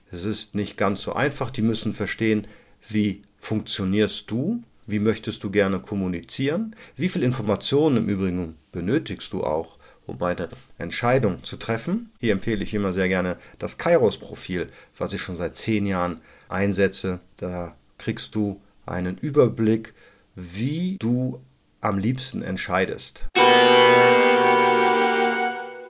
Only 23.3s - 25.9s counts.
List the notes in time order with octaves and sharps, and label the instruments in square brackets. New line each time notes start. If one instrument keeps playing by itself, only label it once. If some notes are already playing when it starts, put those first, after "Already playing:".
[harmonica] A#3 G4 F#5 [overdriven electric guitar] F#4 B4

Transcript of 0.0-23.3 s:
Es ist nicht ganz so einfach. Die müssen verstehen, wie funktionierst du, wie möchtest du gerne kommunizieren, wie viel Informationen im Übrigen benötigst du auch, um eine Entscheidung zu treffen. Hier empfehle ich immer sehr gerne das Kairos-Profil, was ich schon seit zehn Jahren einsetze. Da kriegst du einen Überblick, wie du am liebsten entscheidest.